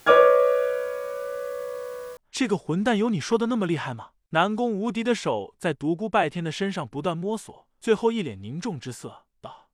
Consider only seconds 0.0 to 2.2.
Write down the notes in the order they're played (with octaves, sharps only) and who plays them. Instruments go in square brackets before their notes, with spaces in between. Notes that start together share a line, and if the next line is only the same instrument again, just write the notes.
[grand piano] B4 C#5 D#5 D6 F6 G#6